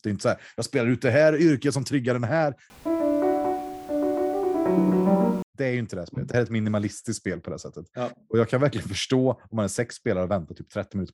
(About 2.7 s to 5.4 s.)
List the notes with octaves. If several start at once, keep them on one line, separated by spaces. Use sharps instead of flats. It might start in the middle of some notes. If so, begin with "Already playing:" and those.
E4
D4
F#4
F#4
D4
F#4
F#4
G4
F#4
E4
F#3
E3
E3
F#3
G3
A#3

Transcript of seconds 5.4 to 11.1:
Det är ju inte det här spelet. Det här är ett minimalistiskt spel på det sättet. Ja. Och jag kan verkligen förstå om man är sex spelare och väntar typ 30 minuter